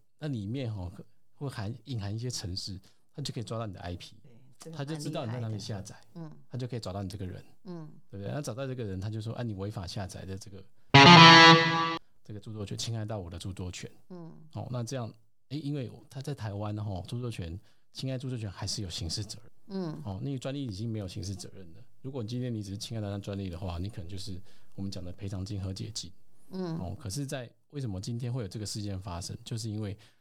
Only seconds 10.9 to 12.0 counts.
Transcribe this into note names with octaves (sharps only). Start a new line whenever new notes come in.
C#3
F3
E3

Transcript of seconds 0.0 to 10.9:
那里面哈会含隐含一些程式，它就可以抓到你的 IP。他就知道你在哪里下载，嗯，他就可以找到你这个人，嗯，对不对？他找到这个人，他就说，哎、啊，你违法下载的这个